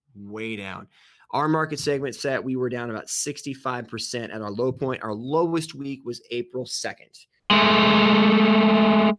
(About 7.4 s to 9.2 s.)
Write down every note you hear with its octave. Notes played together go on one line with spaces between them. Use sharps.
G#3 A3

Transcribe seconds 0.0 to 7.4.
way down. Our market segment set, we were down about 65% at our low point. Our lowest week was April 2nd,